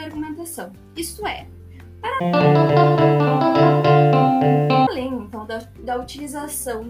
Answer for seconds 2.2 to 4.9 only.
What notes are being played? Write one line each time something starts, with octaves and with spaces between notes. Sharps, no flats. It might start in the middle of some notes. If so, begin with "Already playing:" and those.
Already playing: F3
D4
D3
E4
D3
F4
D3 E4
D4
C4
E4
D3 E4
F4
D3 F4
C4
D3
C4